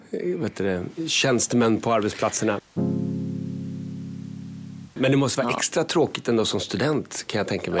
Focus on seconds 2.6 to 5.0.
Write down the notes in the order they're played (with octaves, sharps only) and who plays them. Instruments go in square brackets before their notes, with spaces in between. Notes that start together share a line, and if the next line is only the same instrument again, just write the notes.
[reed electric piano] G#2 C#3 F3 G#3 C4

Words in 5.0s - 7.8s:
Men det måste vara ja. extra tråkigt ändå som student kan jag tänka mig.